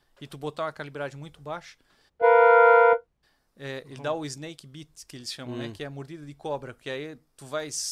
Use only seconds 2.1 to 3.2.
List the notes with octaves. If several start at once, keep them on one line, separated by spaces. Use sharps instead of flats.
A#4 B4 F5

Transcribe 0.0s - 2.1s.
e tu botar uma calibragem muito baixa,